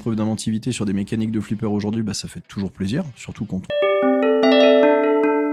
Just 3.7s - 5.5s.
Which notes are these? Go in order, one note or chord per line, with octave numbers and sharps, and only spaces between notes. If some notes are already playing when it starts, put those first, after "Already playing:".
Already playing: D5
G4
C4
A4
C4 E5
D5
A4 E5
D4
A4
D4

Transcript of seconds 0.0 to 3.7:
preuve d'inventivité sur des mécaniques de flipper aujourd'hui, bah, ça fait toujours plaisir, surtout quand